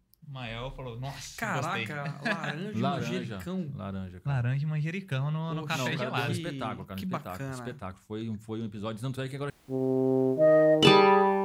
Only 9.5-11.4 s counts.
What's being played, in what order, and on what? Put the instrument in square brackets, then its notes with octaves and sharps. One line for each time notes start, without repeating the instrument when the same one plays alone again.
[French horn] C3
[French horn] D#3 [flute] D#5
[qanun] G3 A5 B5 [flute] G#4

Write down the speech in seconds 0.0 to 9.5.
Mael falou, nossa. Caraca, laranja, e laranja. manjericão. Laranja, cara. Laranja e manjericão no, no café Não, cara, gelado. um Que- espetáculo, cara. Um que espetáculo, bacana. espetáculo. Foi, um- foi um episódio. Tanto é que agora